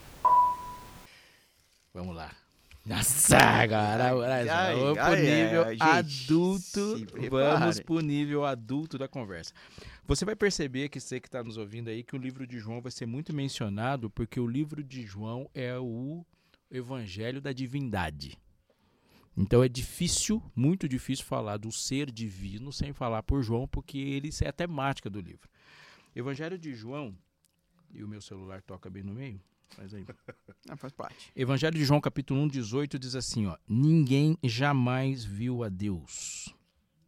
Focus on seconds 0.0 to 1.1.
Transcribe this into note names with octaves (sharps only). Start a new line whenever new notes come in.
B5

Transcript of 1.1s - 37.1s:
Vamos lá. Nossa, agora, agora ai, vamos pro ai, nível ai, adulto. Vamos pro nível adulto da conversa. Você vai perceber que você que está nos ouvindo aí que o livro de João vai ser muito mencionado porque o livro de João é o evangelho da divindade. Então é difícil, muito difícil falar do ser divino sem falar por João, porque ele é a temática do livro. Evangelho de João, e o meu celular toca bem no meio, mas aí. Ah, faz parte. Evangelho de João, capítulo 1, 18, diz assim: ó, Ninguém jamais viu a Deus.